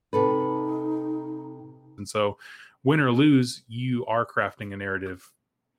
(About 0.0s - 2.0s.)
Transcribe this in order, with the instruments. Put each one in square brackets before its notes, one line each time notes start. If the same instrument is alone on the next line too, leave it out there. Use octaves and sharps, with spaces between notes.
[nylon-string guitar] C3 A4 B4 [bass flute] D#4